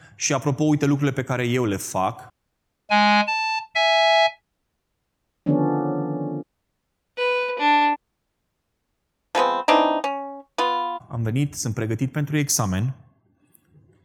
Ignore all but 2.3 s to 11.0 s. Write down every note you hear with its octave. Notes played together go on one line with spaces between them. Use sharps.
G#3 G#5
A5
E5 G#5
D3 D#3 F3 B3 C#4 D4
B4
D4
F3 G#3 B3 C4
E3 C4 D4 D#4
C#4
B3 F4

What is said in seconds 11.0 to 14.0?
Am venit, sunt pregătit pentru examen,